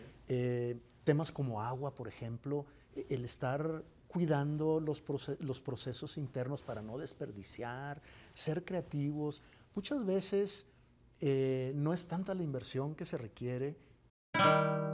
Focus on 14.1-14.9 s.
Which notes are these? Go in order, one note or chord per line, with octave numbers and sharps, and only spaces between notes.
D#3 G3 E4